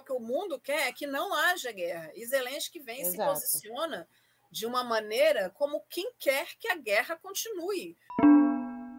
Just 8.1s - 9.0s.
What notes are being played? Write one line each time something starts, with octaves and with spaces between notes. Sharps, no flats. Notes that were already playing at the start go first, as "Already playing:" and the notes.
Already playing: B5
B3 D4